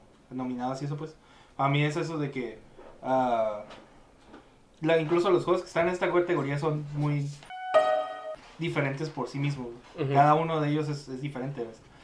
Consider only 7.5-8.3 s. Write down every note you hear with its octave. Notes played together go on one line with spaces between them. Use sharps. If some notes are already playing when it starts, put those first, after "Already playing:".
Already playing: F#5
D#5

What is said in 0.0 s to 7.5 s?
nominadas y eso, pues. A mí es eso de que. ah, la, incluso los juegos que están en esta categoría son muy